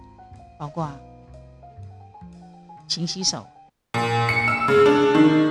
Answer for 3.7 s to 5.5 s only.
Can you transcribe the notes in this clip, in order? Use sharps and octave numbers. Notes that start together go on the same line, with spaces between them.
A#2
C#7
E6
C#3
D4
D#3